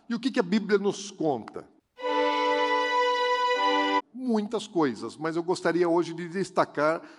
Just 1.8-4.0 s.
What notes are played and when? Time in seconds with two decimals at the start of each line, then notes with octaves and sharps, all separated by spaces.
2.01 D4 A4 B4 B5
3.55 D4 G4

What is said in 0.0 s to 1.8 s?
E o que, a Bíblia nos conta?